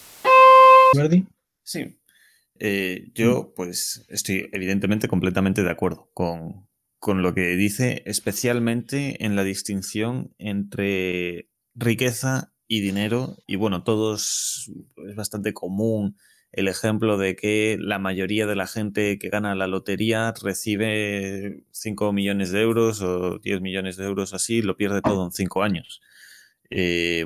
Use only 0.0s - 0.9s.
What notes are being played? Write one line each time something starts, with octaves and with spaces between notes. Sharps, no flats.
C5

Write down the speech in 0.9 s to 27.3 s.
Verdi? Sí. Eh, yo, pues, estoy evidentemente completamente de acuerdo con, con lo que dice, especialmente en la distinción entre riqueza y dinero. Y bueno, todos es bastante común el ejemplo de que la mayoría de la gente que gana la lotería recibe 5 millones de euros o 10 millones de euros así, lo pierde todo en 5 años. Eh,